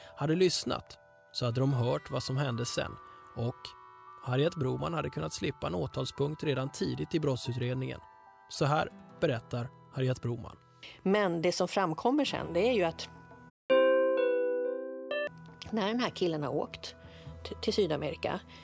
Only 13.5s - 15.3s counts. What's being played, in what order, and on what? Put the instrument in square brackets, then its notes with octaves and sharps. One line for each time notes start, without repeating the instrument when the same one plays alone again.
[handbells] C4 E4 G4 C5
B4
C5
D5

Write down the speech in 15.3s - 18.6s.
när den här killen har åkt till Sydamerika